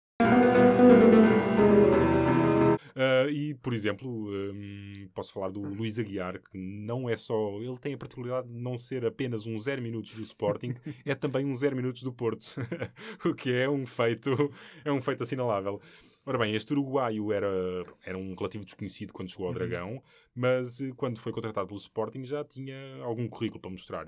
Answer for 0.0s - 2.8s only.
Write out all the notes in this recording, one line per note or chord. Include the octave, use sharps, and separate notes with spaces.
C2 A#2 G3 A#3
B3
B3
C2 A#2 G3 B3
B3
C2 A#2 G3 A#3
A3
A3
C2 A#2 G3
E2 C3 E3 G#3
G3
F#3
E2 C3 E3 G3
E2 C3 E3 G3
G#3
C3 E3